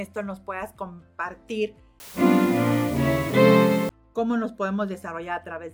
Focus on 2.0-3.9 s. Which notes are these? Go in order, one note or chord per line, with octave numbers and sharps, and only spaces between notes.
F#3 G3 B3 C4 D4 F4
A#2 F3 D4
D#2 C#3 E4 C#5
C3 F3 G#3 C#4 A4 C5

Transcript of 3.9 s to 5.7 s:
cómo nos podemos desarrollar a través